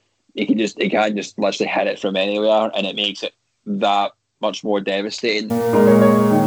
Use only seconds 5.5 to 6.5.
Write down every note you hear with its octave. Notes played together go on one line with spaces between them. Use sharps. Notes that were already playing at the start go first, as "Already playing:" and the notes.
Already playing: A#2 A#3
A#2 G#3 A#4
C#5
C#5
D#3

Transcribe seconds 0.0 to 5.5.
He can just he can just literally hit it from anywhere, and it makes it that much more devastating.